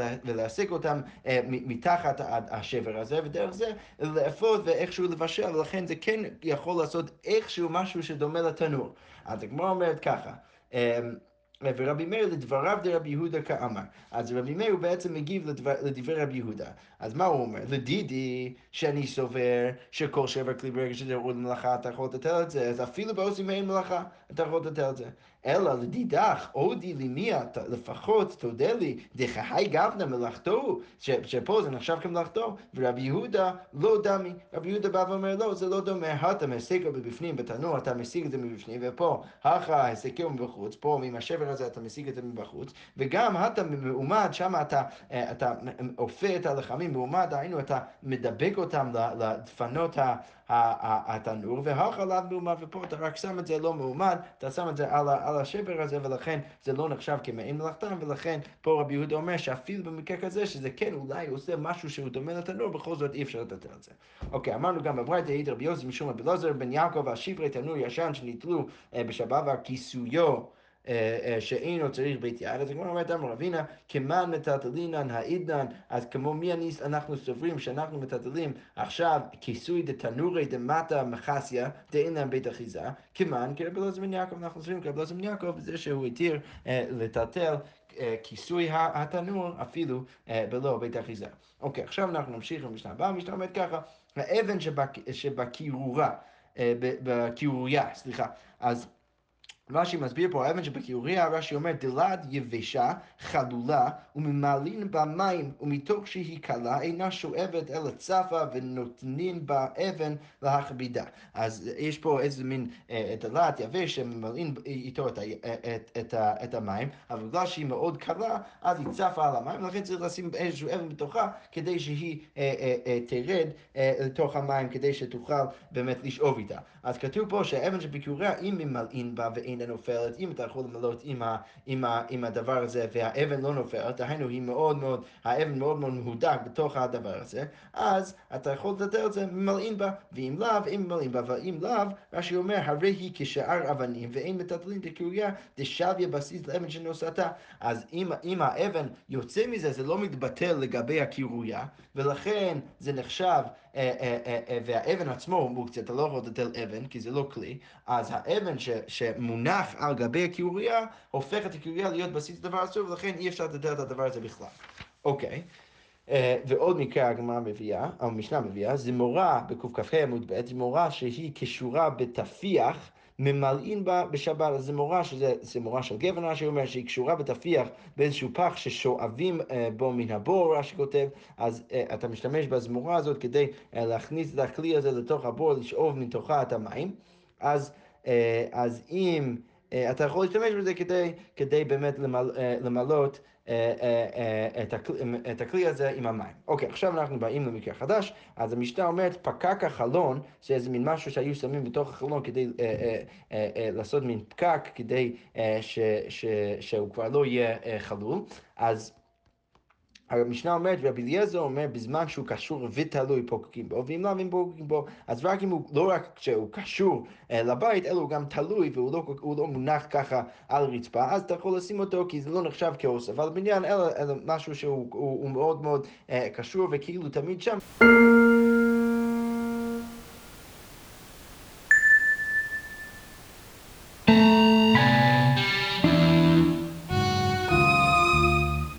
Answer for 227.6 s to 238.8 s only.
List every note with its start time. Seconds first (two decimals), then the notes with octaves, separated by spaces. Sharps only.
227.81 A#3 F6 C7
231.71 A6
234.08 A3 A5 A#5
234.75 C3 B3 D5 G#5 B5
235.36 G3
235.84 E2 D4 E4
236.91 F#1 G#2 F#4
237.51 C#2 F#2 D#3 F4 D#6
238.13 D2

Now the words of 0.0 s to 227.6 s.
ולהעסיק אותם אה, מתחת השבר הזה, ודרך זה לאפות ואיכשהו לבשל, ולכן זה כן יכול לעשות איכשהו משהו שדומה לתנור. אז הגמרא אומרת ככה, אמ, ורבי מאיר לדבריו דרבי יהודה כאמר. אז רבי מאיר הוא בעצם מגיב לדבר, לדברי רבי יהודה. אז מה הוא אומר? לדידי שאני סובר שכל שבר כלי ברגע שזה ירוד מלאכה אתה יכול לטטל את זה, אז אפילו בעושים אין מלאכה אתה יכול לטטל את זה. אלא לדידך, אודי למיה, לפחות תודה לי, דחי גבנה מלאכתו, שפה זה נחשב כמלאכתו, ורבי יהודה לא דמי. רבי יהודה בא ואומר לא, זה לא דומה, אתה משיג מבפנים בתנור, אתה משיג את זה מבפנים, ופה, הכא הסקר מבחוץ, פה עם השבר הזה אתה משיג את זה מבחוץ, וגם אתה מעומד, שם אתה, אופה את הלחמים, מעומד, היינו, אתה מדבק אותם לדפנות התנור, והחלב מעומד, ופה אתה רק שם את זה לא מעומד, אתה שם את זה על, על השבר הזה, ולכן זה לא נחשב כמעין מלאכתם, ולכן פה רבי יהודה אומר שאפילו במקרה כזה, שזה כן אולי עושה משהו שהוא דומה לתנור, בכל זאת אי אפשר לתת את זה. אוקיי, אמרנו גם בברייתא, העיד רבי יוסי משום רבי אלעזר בן יעקב על שברי תנור ישן שנתלו אה, בשבת וכיסויו אה, שאינו צריך בית יד, אז הגמרא אומרת, אמר רבינה, כמן מטלטלינן העידן, אז כמו מי הניס אנחנו סוברים שאנחנו מטלטלים עכשיו כיסוי דתנורי דמטה מחסיה, דאין להם בית אחיזה, כמן כרבי אלעזר בן יעקב, אנחנו סוברים כרבי אלעזר בן יעקב, זה שהוא התיר אה, לטלטל כיסוי התנור אפילו בלא בית אחיזה. אוקיי, עכשיו אנחנו נמשיך למשנה הבאה, המשנה אומרת ככה, האבן שבקירורה, בקירוריה, סליחה, אז רש"י מסביר פה, האבן שבקיוריה, רש"י אומר, דלת יבשה, חלולה, וממלאים בה מים, ומתוך שהיא קלה, אינה שואבת אלא צפה, ונותנים בה אבן להכבידה. אז יש פה איזה מין אה, דלת יבש, שממלאים איתו את, את, את, את המים, אבל בגלל שהיא מאוד קלה, אז היא צפה על המים, ולכן צריך לשים איזשהו אבן בתוכה, כדי שהיא אה, אה, אה, תרד אה, לתוך המים, כדי שתוכל באמת לשאוב איתה. אז כתוב פה שהאבן שבקיוריה, אם ממלאים בה ואין אינה נופלת, אם אתה יכול למלות עם, ה, עם, ה, עם הדבר הזה והאבן לא נופלת, דהיינו היא מאוד מאוד, האבן מאוד מאוד מהודק בתוך הדבר הזה, אז אתה יכול לדבר את זה, ממלאים בה, ואם לאו, אם ממלאים בה, ואם לאו, רש"י אומר, הרי היא כשאר אבנים, ואין מטלטלין דקרויה דשביה בסיס לאבן שנוסעתה. אז אם, אם האבן יוצא מזה, זה לא מתבטל לגבי הקירויה, ולכן זה נחשב, אה, אה, אה, אה, והאבן עצמו הוא מוקצה, אתה לא יכול לטלטל אבן, כי זה לא כלי, אז האבן ש, שמונח מונח על גבי הקירוריה, הופך את הקירוריה להיות בסיס לדבר אסור, ולכן אי אפשר לדבר את הדבר הזה בכלל. אוקיי. Uh, ועוד מקרה הגמרא מביאה, המשנה מביאה, זה מורה בקכ"ה עמוד ב', זה מורה שהיא קשורה בתפיח, ממלאים בה בשבת, אז זה מורה שזה מורה של גבר, רש"י אומר שהיא קשורה בתפיח באיזשהו פח ששואבים uh, בו מן הבור, רש"י כותב, אז uh, אתה משתמש בזמורה הזאת כדי uh, להכניס את הכלי הזה לתוך הבור, לשאוב מתוכה את המים, אז אה, אז אם... אה, אתה יכול להשתמש בזה כדי, כדי באמת אה, למלות את הכלי, הזה עם המים. אוקיי, עכשיו אנחנו באים למקרה חדש, אז המשנה אומרת פקק החלון, זה איזה מין משהו שהיו שמים בתוך החלון כדי לעשות מין פקק, כדי ש, ש, שהוא כבר לא יהיה חלול, אז המשנה אומרת, רבי אליעזר אומר, בזמן שהוא קשור ותלוי פוקקים בו, ואם לא, אם פוקקים בו, אז רק אם הוא, לא רק כשהוא קשור אה, לבית, אלא הוא גם תלוי והוא לא, לא מונח ככה על רצפה, אז אתה יכול לשים אותו, כי זה לא נחשב כאוסף על בניין, אלא, אלא משהו שהוא הוא, הוא מאוד מאוד אה, קשור וכאילו תמיד שם,